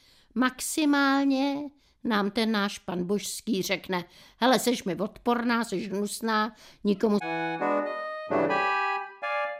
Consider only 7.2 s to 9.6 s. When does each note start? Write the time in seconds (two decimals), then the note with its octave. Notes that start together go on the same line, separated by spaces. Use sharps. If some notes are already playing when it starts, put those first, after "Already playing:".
7.21 E3 F#5 G#5
7.60 G#3 B3 D4 F#4
7.85 D#5
8.30 G2 C#3 E3 F#3 A3 D4
8.49 G4 G#5 B5
9.23 D5 F5 G#5